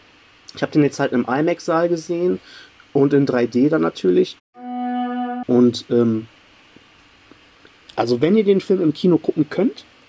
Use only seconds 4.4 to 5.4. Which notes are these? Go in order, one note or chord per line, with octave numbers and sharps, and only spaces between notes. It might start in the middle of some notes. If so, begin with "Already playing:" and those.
B3